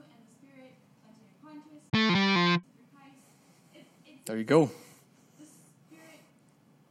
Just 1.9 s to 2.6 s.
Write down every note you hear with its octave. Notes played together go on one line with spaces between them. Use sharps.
A3
F3
G3
F3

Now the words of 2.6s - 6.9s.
through Christ. It, it's there you go. the spirit